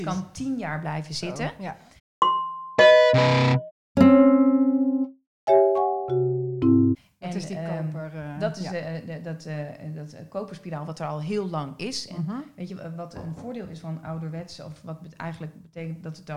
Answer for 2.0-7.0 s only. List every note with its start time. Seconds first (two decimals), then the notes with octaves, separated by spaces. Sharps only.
2.22 C6
2.79 B4 D#5
3.14 C3 B4
3.97 C4 C#4
5.47 G4 C#5 E5 G#5
5.75 F#5 G#5 C#6
6.08 C3 F#4
6.62 G#2 C4 E4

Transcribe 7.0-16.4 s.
dat is die ehm, koper. eh, Dat is eh, de- dat, dat koperspiraal wat er al heel lang is. En Mhm. weet je wat een voordeel is van ouderwets, of wat eigenlijk betekent dat het er